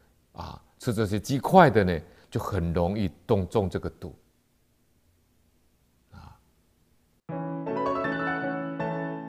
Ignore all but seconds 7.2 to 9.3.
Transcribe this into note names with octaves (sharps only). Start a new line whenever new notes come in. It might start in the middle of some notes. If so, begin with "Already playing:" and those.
E3 C#4
B2 A3 C#4 A4 A5
B4 B5
C#5 C#6
E5 E6
E3 A3 C#4 A6
F#6
E6
F#5 F#6
E3 C#4
E3 A3 C#4 A5 A6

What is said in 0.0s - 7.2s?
啊，吃这些鸡块的呢。就很容易动中这个毒啊。